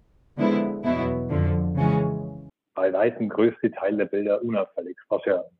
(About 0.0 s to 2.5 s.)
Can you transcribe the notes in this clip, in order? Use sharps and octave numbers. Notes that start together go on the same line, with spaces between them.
D3 F3 G#3 B3 E4
E2 B2 F#3 B3 E4
F2 D3 F3
C#3 E3 G#3 C#4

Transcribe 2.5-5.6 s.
bei weitem größte Teil der Bilder unauffällig, was ja